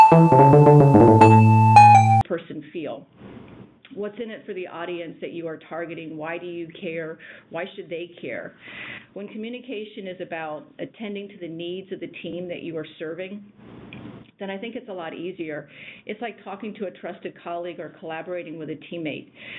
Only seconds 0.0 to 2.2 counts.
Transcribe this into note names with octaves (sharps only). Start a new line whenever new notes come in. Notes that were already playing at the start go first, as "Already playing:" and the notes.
Already playing: A5
E3
C3
C#3
D3
D3
C#3
G#2
A#2
A2
A2 A5
G#5
G5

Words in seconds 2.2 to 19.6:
person feel? What's in it for the audience that you are targeting? Why do you care? Why should they care? When communication is about attending to the needs of the team that you are serving, then I think it's a lot easier. It's like talking to a trusted colleague or collaborating with a teammate.